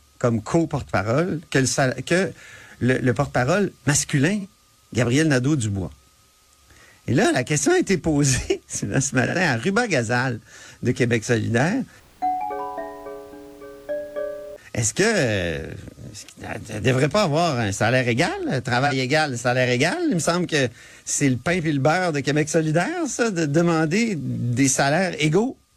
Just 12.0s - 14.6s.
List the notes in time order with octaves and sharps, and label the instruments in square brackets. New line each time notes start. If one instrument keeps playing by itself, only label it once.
[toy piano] D4 F#5
G#5
G#4 C#5
B5
D4 E5
G#4 C#5
D4
G#4 C#5
D4 D5
G#4 C#5 D5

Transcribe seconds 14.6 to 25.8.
Est-ce que euh, qu'elle devrait pas avoir un salaire égal, travail égal, salaire égal? Il me semble que c'est le pain et le beurre de Québec solidaire, ça, de demander des salaires égaux,